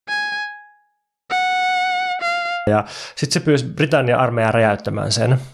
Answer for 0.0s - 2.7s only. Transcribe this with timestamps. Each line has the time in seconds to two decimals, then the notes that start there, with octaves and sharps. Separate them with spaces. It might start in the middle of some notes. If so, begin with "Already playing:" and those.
0.09 G#5
1.30 F#5
2.21 F5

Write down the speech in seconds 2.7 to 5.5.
Ja sitten se pyysi Britannian armeijaa räjäyttämään sen.